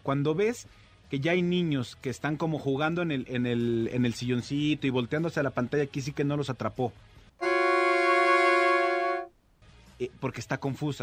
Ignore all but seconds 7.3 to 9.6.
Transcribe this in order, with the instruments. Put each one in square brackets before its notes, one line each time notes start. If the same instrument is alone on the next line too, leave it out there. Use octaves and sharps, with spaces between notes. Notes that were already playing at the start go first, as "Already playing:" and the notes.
[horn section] F4 F#4 C#5